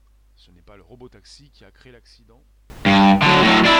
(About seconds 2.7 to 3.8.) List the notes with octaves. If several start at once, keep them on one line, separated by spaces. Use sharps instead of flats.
G2
D3 F#3
A2 F#3
D4 E4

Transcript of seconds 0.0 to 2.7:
Ce n'est pas le robotaxi qui a créé l'accident